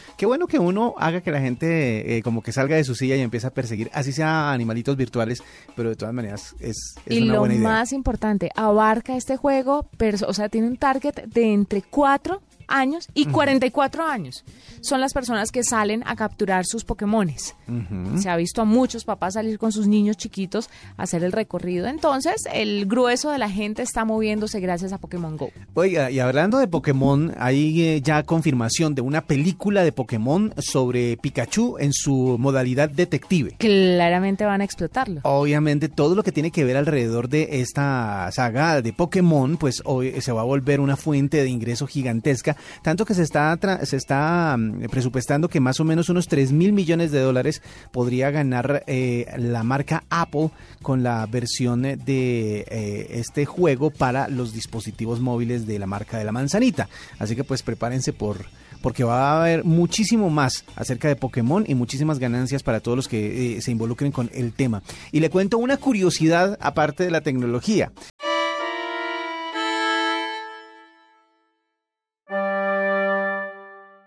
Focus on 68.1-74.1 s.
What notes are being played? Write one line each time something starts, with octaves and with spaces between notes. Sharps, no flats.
E4 D5
E4 F4 A#4
E4 A4
G3 D5